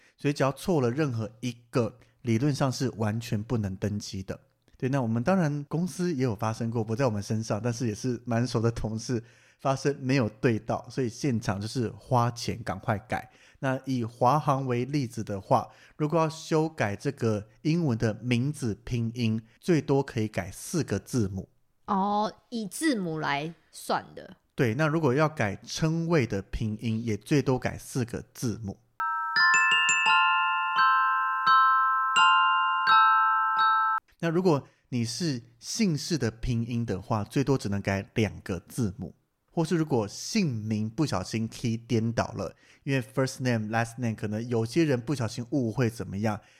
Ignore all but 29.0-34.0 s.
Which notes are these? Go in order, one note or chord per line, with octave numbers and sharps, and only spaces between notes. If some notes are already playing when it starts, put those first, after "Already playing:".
Already playing: A#5 E6 G6
C6 F6 A6
E7
F7
E7
A5 C6 F6 F7
C6 E6 G6
C6 E6 G6
A5 C6 F6 F7
A5 E6 G6
A5 E6 G6